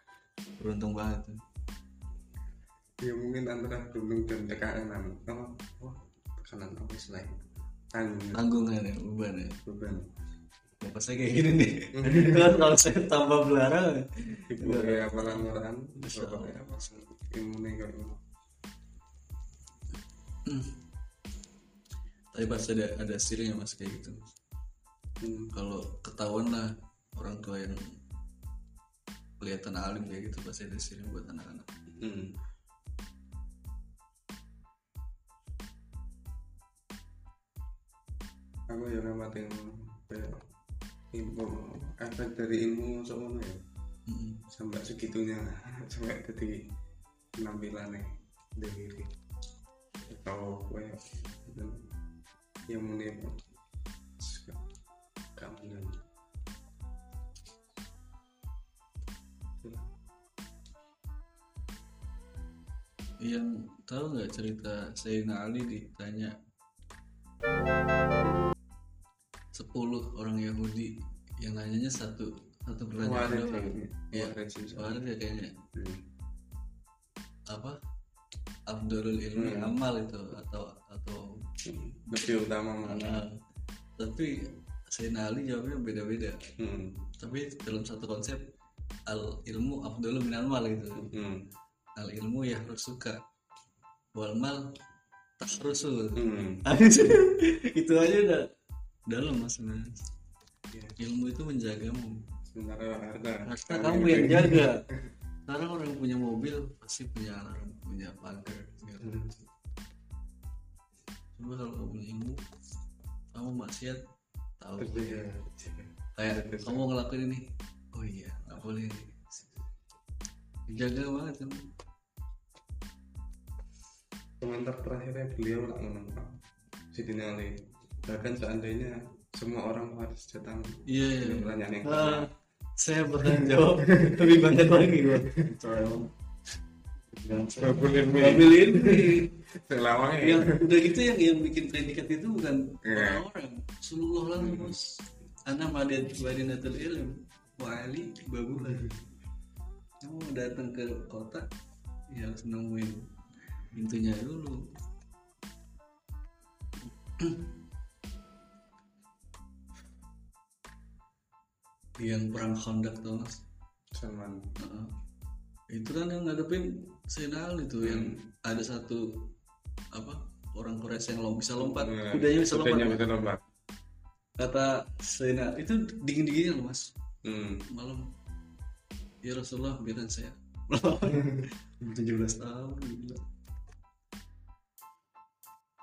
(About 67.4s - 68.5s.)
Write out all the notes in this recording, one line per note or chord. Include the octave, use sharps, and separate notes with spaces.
D2 D3 F3 C4 A#4 D5
C5 E5
C5 E5
A#4 D5
E4
F4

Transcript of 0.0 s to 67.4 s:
beruntung banget ya mungkin antara gunung dan tekanan oh, oh tekanan apa selain tanggung? Tanggungan ya beban ya. Beban. Bapak saya kayak gini nih. Kan kalau saya tambah belara. Ibu kayak apa lamaran bapak kayak apa gitu tapi pas ada ada sirinya mas kayak gitu hmm. kalau ketahuan lah orang tua yang kelihatan alim kayak gitu pasti ada siri buat anak-anak Hmm. aku ya ngamatin kayak ilmu efek dari ilmu soalnya ya Mm-mm. sampai segitunya sampai jadi penampilannya dari atau kayak yang kamu yang tahu nggak cerita Sayyidina Ali ditanya